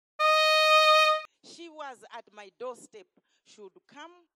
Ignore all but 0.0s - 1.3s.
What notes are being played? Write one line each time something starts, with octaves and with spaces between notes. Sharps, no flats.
D#5